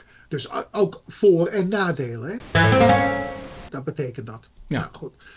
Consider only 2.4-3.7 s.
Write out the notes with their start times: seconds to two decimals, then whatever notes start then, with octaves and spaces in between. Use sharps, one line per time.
2.55 E3
2.63 A2
2.72 C4
2.81 A#3
2.89 C#4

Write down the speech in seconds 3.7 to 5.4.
dat betekent dat. Ja. Nou, goed.